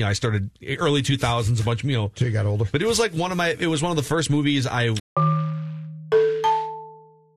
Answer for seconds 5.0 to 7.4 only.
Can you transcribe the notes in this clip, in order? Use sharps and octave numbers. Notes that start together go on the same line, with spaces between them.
D#3
A4
A5